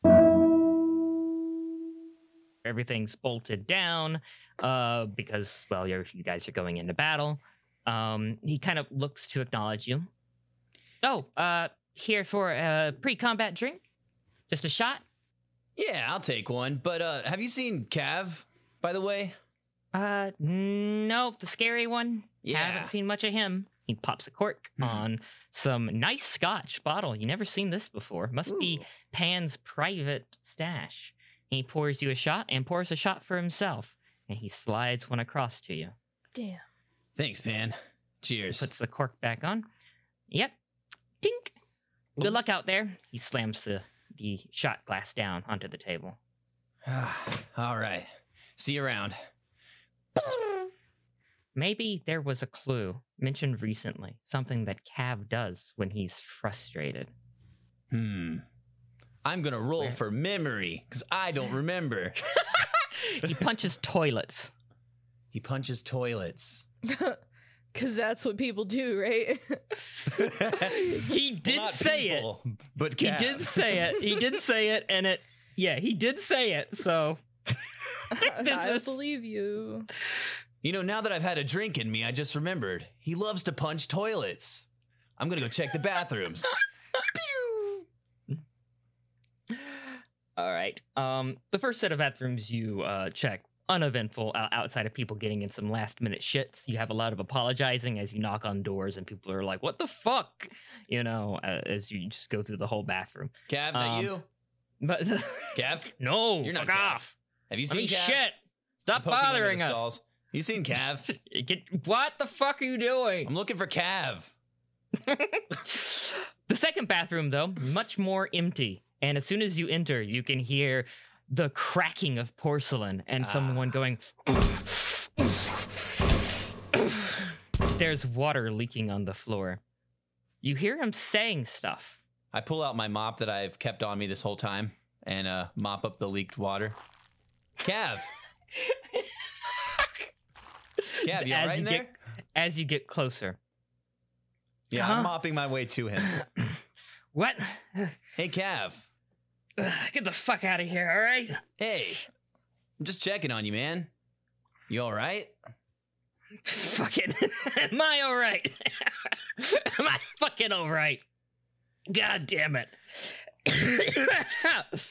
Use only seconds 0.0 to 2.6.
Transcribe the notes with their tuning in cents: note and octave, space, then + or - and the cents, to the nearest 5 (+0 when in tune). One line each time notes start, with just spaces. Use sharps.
E4 -15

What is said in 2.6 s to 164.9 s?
everything's bolted down uh, because, well, you're, you guys are going into battle. Um, he kind of looks to acknowledge you. Oh, uh, here for a pre-combat drink? Just a shot? Yeah, I'll take one. But uh have you seen Cav, by the way? Uh, nope, the scary one. Yeah. Haven't seen much of him. He pops a cork hmm. on some nice scotch bottle. You never seen this before. Must be Pan's private stash. He pours you a shot and pours a shot for himself. And he slides one across to you. Damn. Thanks, Pan. Cheers. Puts the cork back on. Yep. Dink. Good luck out there. He slams the, the shot glass down onto the table. All right. See you around. Maybe there was a clue mentioned recently, something that Cav does when he's frustrated. Hmm. I'm gonna roll for memory because I don't remember. He punches toilets. he punches toilets. Because that's what people do, right? He did Not say it. people, but He did say it. He did say it, and it. Yeah, he did say it. So I is- believe you. You know, now that I've had a drink in me, I just remembered he loves to punch toilets. I'm gonna go check the bathrooms. All right. Um, the first set of bathrooms you uh, check uneventful uh, outside of people getting in some last minute shits. You have a lot of apologizing as you knock on doors and people are like, "What the fuck?" You know, uh, as you just go through the whole bathroom. Cav, that Um, you? But Cav? no, You're not off. Have you I seen mean, shit. Stop bothering us. stalls. You seen Cav? Get what the fuck are you doing? I'm looking for Cav. The second bathroom, though, much more empty. And as soon as you enter, you can hear the cracking of porcelain and someone going. There's water leaking on the floor. You hear him saying stuff. I pull out my mop that I've kept on me this whole time and uh, mop up the leaked water. Cav. Cav, you all as right you in there? get as you get closer. yeah, Huh? I'm mopping my way to him. What? Hey, Cav. Get the fuck out of here, all right? Hey, I'm just checking on you, man. You all right? Fucking, am I all right? am I fucking all right? God damn it.